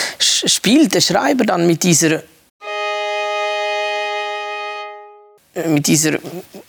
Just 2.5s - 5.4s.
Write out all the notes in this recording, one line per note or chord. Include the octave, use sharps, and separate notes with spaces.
G#4 D#5